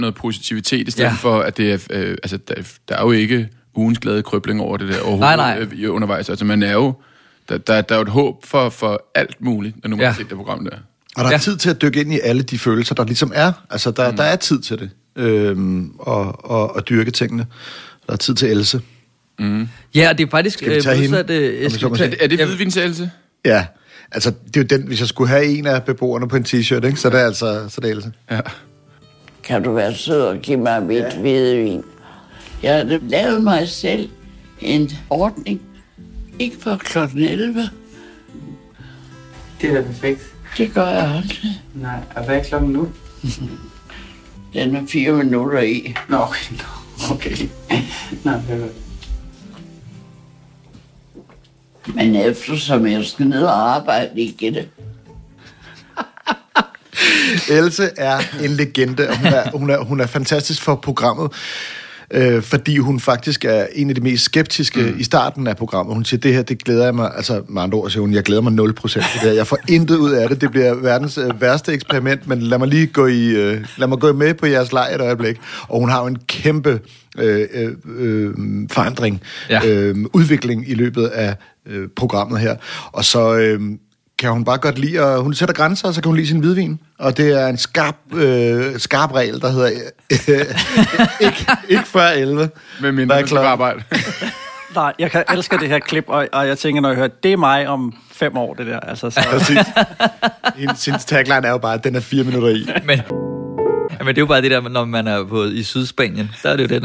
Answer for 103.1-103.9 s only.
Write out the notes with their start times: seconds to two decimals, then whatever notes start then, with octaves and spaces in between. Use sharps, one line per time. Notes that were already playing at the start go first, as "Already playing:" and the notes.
Already playing: F#2 C#3 E3 G3 B3 A4 B4
103.58 A4
103.66 G#4 A#4